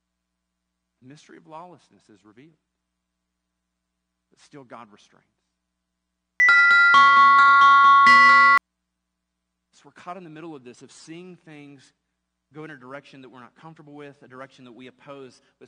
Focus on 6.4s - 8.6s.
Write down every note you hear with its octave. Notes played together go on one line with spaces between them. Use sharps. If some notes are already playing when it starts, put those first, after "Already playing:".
Already playing: B6
F6
F6
C#6
C#6
F6
C#6
C#6
C#6 B6
F6